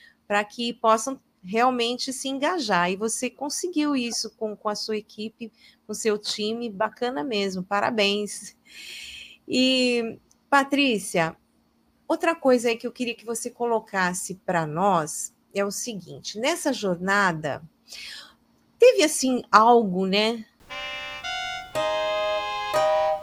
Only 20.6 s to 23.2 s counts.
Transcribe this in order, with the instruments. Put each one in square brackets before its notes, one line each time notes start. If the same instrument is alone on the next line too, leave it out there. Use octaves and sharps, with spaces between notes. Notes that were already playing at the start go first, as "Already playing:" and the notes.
[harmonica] C4 D4
F5 F#5
[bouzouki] D#4 [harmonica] G#4 C5
[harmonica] F#3 B5 [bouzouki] D#5 G5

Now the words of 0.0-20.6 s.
Para que possam realmente se engajar. E você conseguiu isso com, com a sua equipe, com o seu time, bacana mesmo, parabéns. E, Patrícia, outra coisa aí que eu queria que você colocasse para nós é o seguinte: nessa jornada, teve assim algo, né?